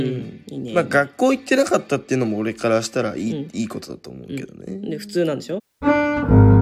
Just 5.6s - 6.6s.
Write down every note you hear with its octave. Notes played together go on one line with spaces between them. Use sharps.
D4
G#1 F3